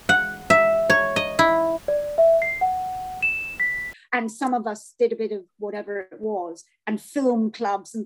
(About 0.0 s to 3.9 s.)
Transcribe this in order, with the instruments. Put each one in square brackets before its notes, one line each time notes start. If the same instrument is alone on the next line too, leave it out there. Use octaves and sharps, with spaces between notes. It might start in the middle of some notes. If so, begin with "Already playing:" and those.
[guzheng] F#5
E5
C#5
D#5
E4
[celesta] D5
E5
C7
F#5
E7
B6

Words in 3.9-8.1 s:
and some of us did a bit of whatever it was and film clubs and